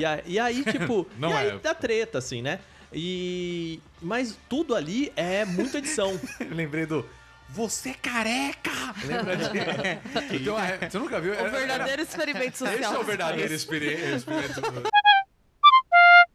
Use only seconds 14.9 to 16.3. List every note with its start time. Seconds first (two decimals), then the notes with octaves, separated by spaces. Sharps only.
14.93 G#5
15.04 G#5
15.13 G5
15.64 D6
15.71 C6
15.92 F5